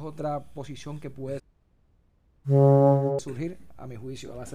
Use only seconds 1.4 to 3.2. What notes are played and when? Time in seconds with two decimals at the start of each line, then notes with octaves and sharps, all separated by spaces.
2.46 C#3